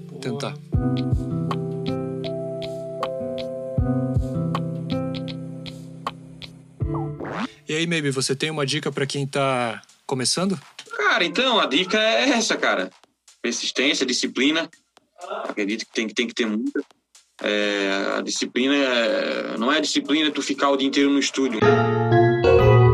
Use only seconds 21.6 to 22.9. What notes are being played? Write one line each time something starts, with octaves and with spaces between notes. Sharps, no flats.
A#2 G#4 A4 F5 A#6
B2 F4 G#6 B6
E2 F#4 A#4 C5
D#2 A#2 G#4 B5 D#6